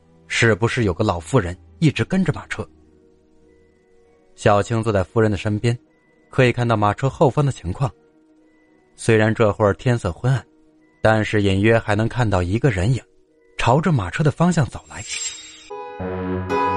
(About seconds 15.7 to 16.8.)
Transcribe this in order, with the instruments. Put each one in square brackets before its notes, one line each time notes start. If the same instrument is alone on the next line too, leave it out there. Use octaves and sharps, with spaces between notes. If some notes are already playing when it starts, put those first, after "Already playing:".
Already playing: [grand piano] G#4 B4
[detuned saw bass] F#2
[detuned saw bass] F#2 [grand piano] G#4 B4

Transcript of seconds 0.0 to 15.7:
：“是不是有个老妇人一直跟着马车？”小青坐在夫人的身边，可以看到马车后方的情况。虽然这会儿天色昏暗，但是隐约还能看到一个人影，朝着马车的方向走来。